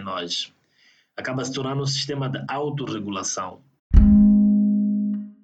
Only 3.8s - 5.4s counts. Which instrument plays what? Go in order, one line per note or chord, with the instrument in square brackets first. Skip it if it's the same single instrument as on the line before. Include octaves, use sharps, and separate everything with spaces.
[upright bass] G#3 C4